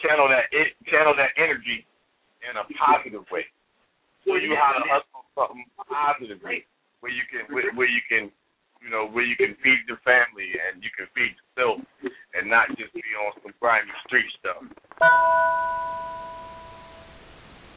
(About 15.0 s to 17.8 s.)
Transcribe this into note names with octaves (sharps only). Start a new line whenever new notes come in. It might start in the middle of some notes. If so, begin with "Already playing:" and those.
E5 B5 F#6